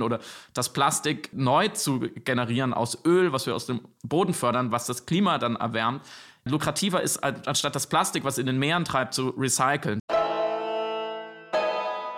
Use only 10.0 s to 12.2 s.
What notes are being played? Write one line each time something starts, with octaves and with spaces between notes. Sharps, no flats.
E3 A3 F4 E5
B3 A4 D#5 G#5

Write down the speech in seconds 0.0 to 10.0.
Oder das Plastik neu zu generieren aus Öl, was wir aus dem Boden fördern, was das Klima dann erwärmt, lukrativer ist, anstatt das Plastik, was in den Meeren treibt, zu recyceln.